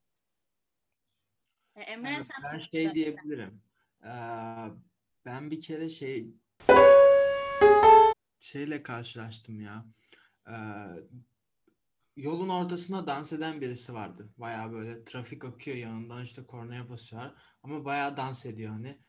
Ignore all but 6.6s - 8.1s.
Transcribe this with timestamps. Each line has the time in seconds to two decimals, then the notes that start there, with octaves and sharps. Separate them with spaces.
6.69 B4
6.76 C#5
7.61 G#4
7.83 A4